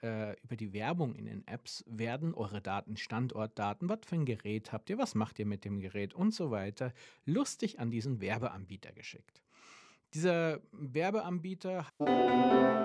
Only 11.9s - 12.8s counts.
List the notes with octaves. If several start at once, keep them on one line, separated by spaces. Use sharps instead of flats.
D3
C3 B3
B2
B3
C3
C3 A3